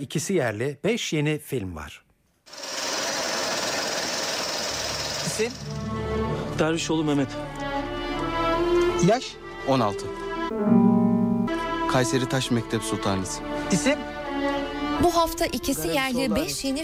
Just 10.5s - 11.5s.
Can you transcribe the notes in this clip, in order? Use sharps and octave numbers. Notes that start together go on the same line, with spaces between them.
A3
G#3
A#2 F#3 G3 A#3
G#3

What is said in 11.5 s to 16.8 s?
Kayseri Taş Mektep Sultanisi. İsim? Bu hafta ikisi yerli 5 yeni